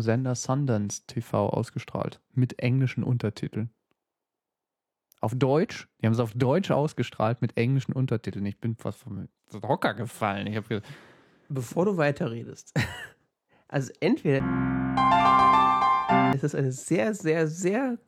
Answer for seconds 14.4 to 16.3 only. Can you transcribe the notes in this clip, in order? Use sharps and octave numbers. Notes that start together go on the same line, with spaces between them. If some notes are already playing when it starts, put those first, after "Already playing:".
Already playing: C2 C3 F3
G5 C6
F5 A5
D6
G5 C6
G5 C6
A5 D6
G5 C6
C3 G3 F5 A5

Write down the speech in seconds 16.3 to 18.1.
ist es eine sehr, sehr, sehr